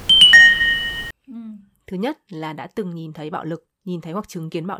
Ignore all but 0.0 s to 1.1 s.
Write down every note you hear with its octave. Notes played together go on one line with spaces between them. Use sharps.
G7
F#7
A#6